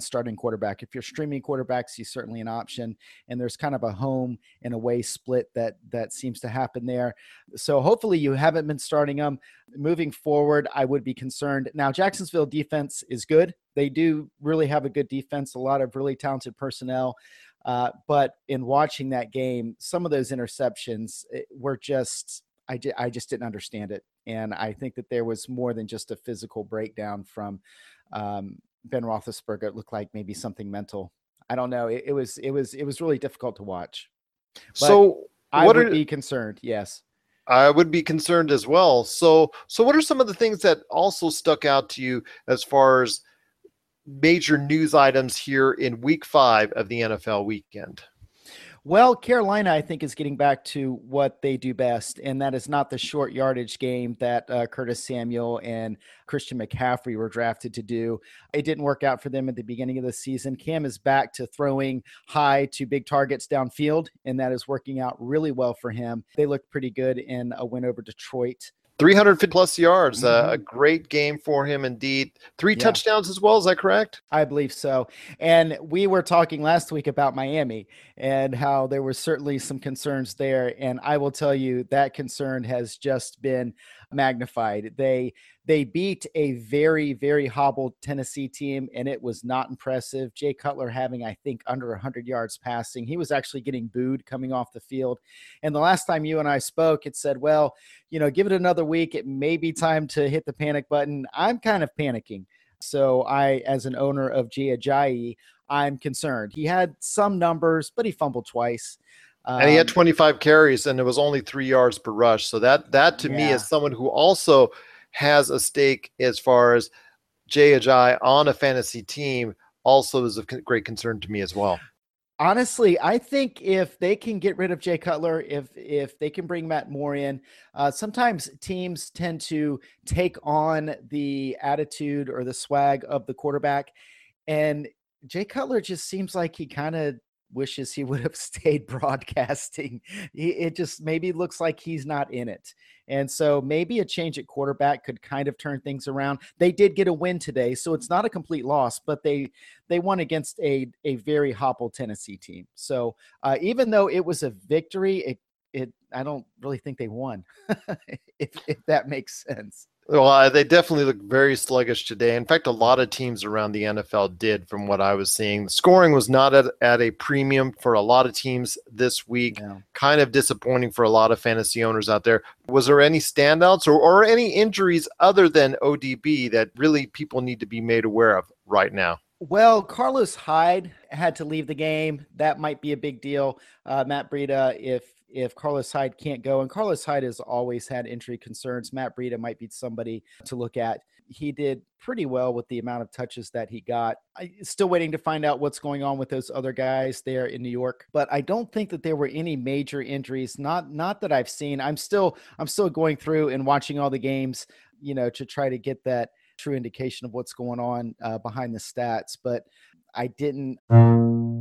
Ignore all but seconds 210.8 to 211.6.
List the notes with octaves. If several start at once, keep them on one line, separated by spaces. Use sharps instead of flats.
A#2